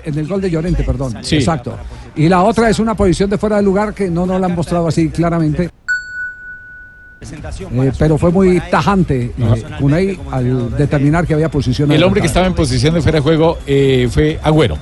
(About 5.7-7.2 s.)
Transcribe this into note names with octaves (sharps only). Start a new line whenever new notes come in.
F#6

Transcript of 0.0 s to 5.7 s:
en el gol de Llorente, perdón. Sí. Exacto. Y la otra es una posición de fuera de lugar que no nos la han mostrado así claramente,